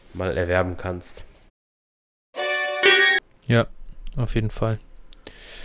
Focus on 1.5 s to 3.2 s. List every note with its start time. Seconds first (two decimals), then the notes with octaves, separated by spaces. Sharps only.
2.37 F#4 D5
2.83 F#4 G4 G#6 A#6 C#7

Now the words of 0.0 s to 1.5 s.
mal erwerben kannst.